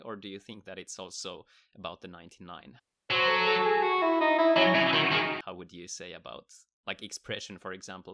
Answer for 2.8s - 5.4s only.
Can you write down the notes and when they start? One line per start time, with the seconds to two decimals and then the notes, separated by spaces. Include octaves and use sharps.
3.10 F#3 C5
3.28 A4
3.46 A4
3.65 G#4
3.83 F#4
4.02 E4
4.21 D#4
4.38 E4
4.57 F#3 C#4
4.75 C#3 E4
4.93 D#3 F#4
5.12 D#3 G#4
5.23 D#4